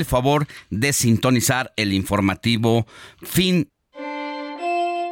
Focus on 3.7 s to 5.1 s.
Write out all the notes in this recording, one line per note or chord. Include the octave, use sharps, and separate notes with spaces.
D4 C5
F4 E7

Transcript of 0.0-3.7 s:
favor de sintonizar el informativo fin